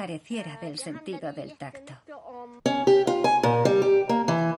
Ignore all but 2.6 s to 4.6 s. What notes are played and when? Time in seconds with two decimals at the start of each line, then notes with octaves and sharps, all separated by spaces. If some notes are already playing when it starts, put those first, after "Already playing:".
2.66 C#4
2.87 G4
3.07 F4
3.24 G#5
3.43 A#2
3.65 G3
3.82 G4
4.09 A#3
4.28 E3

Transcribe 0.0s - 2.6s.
careciera del sentido del tacto.